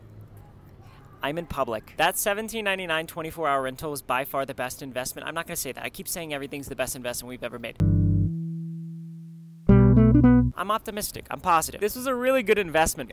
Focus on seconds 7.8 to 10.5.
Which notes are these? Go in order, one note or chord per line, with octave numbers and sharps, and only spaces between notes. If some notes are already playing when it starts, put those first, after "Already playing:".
Already playing: G1 G2 D3 E3
B1 B2 G3
A3
D4
B3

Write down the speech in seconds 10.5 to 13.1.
I'm optimistic. I'm positive. This was a really good investment.